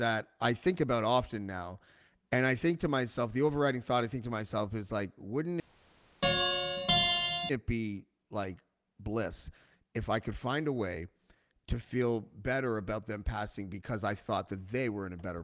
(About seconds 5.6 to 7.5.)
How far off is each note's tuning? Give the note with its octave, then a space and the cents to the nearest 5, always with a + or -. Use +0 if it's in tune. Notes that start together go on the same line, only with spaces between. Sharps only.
F4 +45 C#5 +0
F4 +0 C6 +0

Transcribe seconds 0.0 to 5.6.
that I think about often now. And I think to myself, the overriding thought I think to myself is like, wouldn't